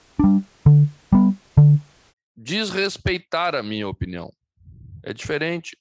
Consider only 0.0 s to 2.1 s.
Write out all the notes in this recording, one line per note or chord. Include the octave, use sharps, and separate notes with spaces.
G3 D4
D3
G3 B3
D3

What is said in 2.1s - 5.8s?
desrespeitar a minha opinião. É diferente.